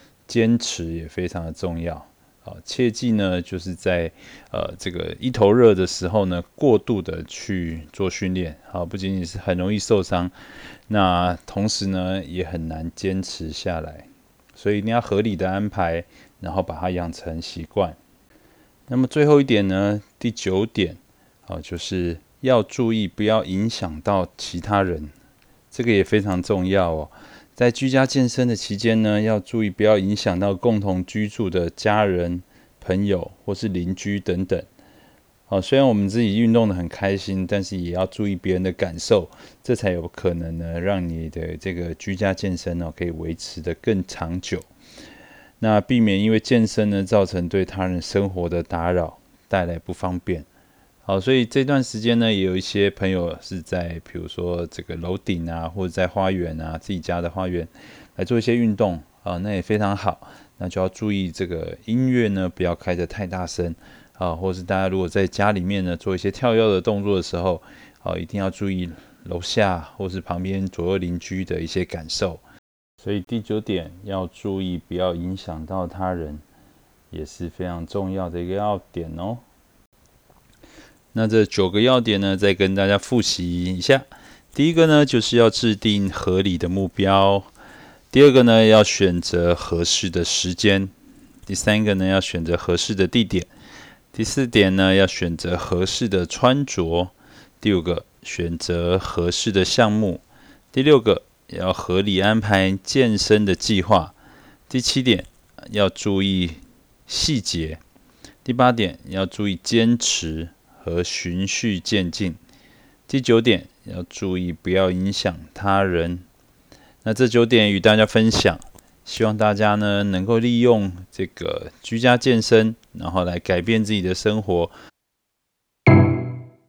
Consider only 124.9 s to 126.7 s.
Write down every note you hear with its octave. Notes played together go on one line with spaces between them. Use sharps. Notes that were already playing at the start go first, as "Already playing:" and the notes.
G2 B2 E4 C7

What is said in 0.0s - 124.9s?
坚持也非常的重要，啊，切记呢就是在呃这个一头热的时候呢过度的去做训练，好，不仅仅是很容易受伤，那同时呢也很难坚持下来，所以一定要合理的安排，然后把它养成习惯。那么最后一点呢，第九点，啊，就是。要注意，不要影响到其他人，这个也非常重要哦。在居家健身的期间呢，要注意不要影响到共同居住的家人、朋友或是邻居等等。好，虽然我们自己运动的很开心，但是也要注意别人的感受，这才有可能呢，让你的这个居家健身呢可以维持的更长久。那避免因为健身呢造成对他人生活的打扰，带来不方便。好，所以这段时间呢，也有一些朋友是在，比如说这个楼顶啊，或者在花园啊，自己家的花园来做一些运动啊，那也非常好。那就要注意这个音乐呢，不要开得太大声啊，或是大家如果在家里面呢做一些跳跃的动作的时候，啊，一定要注意楼下或是旁边左右邻居的一些感受。所以第九点要注意，不要影响到他人，也是非常重要的一个要点哦。那这九个要点呢，再跟大家复习一下。第一个呢，就是要制定合理的目标；第二个呢，要选择合适的时间；第三个呢，要选择合适的地点；第四点呢，要选择合适的穿着；第五个，选择合适的项目；第六个，要合理安排健身的计划；第七点，要注意细节；第八点，要注意坚持。和循序渐进；第九点，要注意不要影响他人。那这九点与大家分享，希望大家呢能够利用这个居家健身，然后来改变自己的生活，